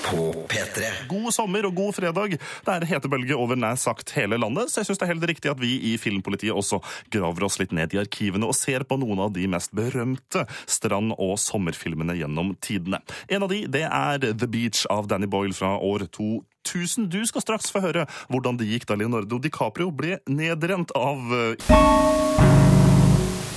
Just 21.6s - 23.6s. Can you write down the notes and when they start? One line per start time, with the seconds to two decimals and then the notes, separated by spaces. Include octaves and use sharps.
21.69 C4 D4 D#5 A5 C#6
22.38 A1 C#3 F#3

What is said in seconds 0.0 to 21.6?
På P3. God sommer og god fredag. Det er hetebølge over nær sagt hele landet, så jeg syns det er helt riktig at vi i Filmpolitiet også graver oss litt ned i arkivene og ser på noen av de mest berømte strand- og sommerfilmene gjennom tidene. En av de, det er The Beach av Danny Boyle fra år 2000. Du skal straks få høre hvordan det gikk da Leonardo DiCaprio ble nedrent av eh,